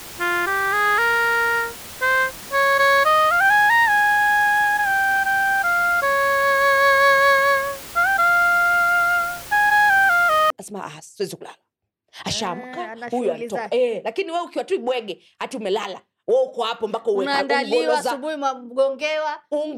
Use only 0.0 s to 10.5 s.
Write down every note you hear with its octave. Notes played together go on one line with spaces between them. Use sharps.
F4
G4
G#4
A#4
C5
C#5
C#5
D#5
F5
G5
G#5
A#5
G#5
G#5
G5
G5
F5
C#5
F5
G5
F5
G#5
G#5
G5
F5
D#5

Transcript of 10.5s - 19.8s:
Asema ah, siwezi kulala. Ah, ashaamka huyo huyu anatoka eh, lakini we ukiwa tu bwege hati umelala. We uko hapo mpaka unaandaliwa asubuhi mgongewa